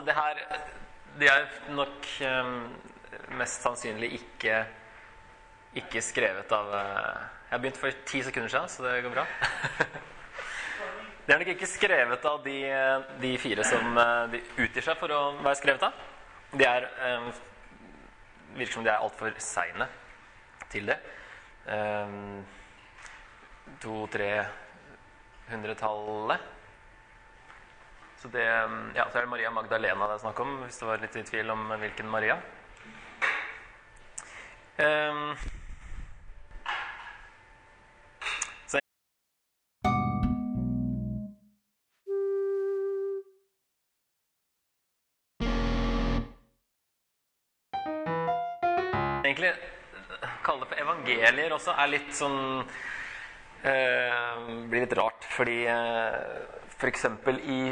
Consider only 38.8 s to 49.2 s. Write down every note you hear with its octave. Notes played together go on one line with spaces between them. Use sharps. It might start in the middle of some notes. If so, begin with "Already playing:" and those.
D#1 G2 B2 G#3 F#5 D6 D#6
B3
B1 F#3
G4
E1 A#3 C#4
G5
D#4
E3
F5
F4
F#4
C#2